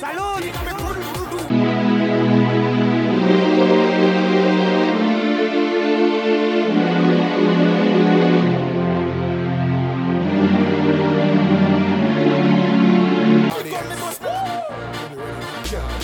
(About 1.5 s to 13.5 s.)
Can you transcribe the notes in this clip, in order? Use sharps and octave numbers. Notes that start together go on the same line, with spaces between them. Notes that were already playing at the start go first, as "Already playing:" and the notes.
Already playing: B2 G#3 B3 E4
F#3 A#3 D#4 G4 C5
A3 D4 F4 A4
F3 G#3 B3 D4 F#4
F2 C3 F3
F#2 D#3 G3 A#3 D4
D3 F#3 A3 C#4 F4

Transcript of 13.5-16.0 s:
Me come me go school. Girl,